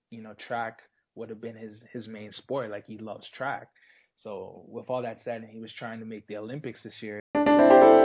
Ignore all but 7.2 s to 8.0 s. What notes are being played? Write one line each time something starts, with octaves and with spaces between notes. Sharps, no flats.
D4
D4
C4 E4
G4 C5
E4 A4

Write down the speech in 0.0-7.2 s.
you know track would have been his his main sport. Like he loves track. So with all that said, and he was trying to make the Olympics this year,